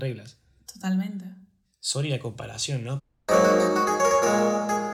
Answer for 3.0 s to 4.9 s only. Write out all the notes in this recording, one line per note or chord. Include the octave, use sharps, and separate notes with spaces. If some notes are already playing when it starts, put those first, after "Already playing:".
G#2 F#3 A#3 D#4
F#4
D#4
F#4
G#4
C#5
A#4
C#5
A#2 G#3 A#4
G#4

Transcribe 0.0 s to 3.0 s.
reglas. Totalmente. Sorry la comparación, ¿no?